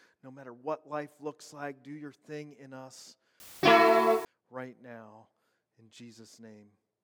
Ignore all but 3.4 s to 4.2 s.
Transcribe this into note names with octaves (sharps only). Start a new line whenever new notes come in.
A3 E4 F#4